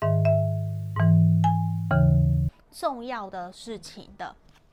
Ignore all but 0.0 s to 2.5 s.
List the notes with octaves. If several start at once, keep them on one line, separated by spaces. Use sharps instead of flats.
G#2 D#3 E5
E5
G#2 E3
G#5
D#2 C#3 E3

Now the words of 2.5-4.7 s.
重要的事情的。